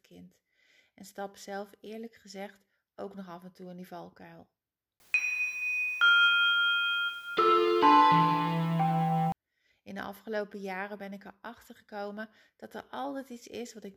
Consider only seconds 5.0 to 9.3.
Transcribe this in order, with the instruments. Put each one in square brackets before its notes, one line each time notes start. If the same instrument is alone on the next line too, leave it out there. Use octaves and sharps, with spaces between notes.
[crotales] D#7
F6
[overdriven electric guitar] F4 [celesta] A4 E6
[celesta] D4 A5 C6 [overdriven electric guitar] B4 B5
[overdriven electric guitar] E3
[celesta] G5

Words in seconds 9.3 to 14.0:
In de afgelopen jaren ben ik erachter gekomen dat er altijd iets is wat ik